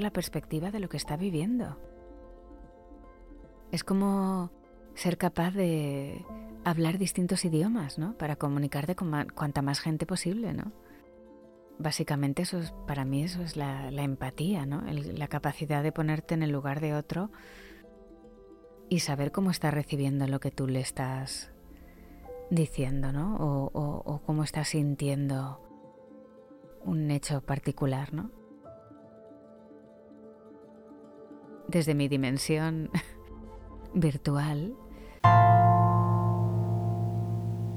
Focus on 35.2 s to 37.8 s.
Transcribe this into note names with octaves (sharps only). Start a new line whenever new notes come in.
A#1 A2 F5 A5 B5 C6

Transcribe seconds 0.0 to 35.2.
la perspectiva de lo que está viviendo. Es como ser capaz de hablar distintos idiomas, ¿no? Para comunicarte con cuanta más gente posible, ¿no? Básicamente eso es, para mí eso es la, empatía, ¿no? la capacidad de ponerte en el lugar de otro y saber cómo está recibiendo lo que tú le estás diciendo, ¿no? O, cómo está sintiendo un hecho particular, ¿no? desde mi dimensión virtual,